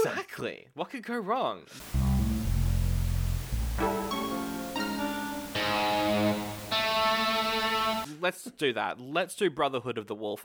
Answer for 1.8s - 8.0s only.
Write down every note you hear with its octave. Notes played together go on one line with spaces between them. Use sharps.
C2
A2
F1
A1
G3 E4 G#4 A4 F#5 A5
A3 C#4 G4 C#6
F3
G#3 C#4 D#4 A#5 F6
D4
G#2
A3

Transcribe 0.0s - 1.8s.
Exactly. What could go wrong?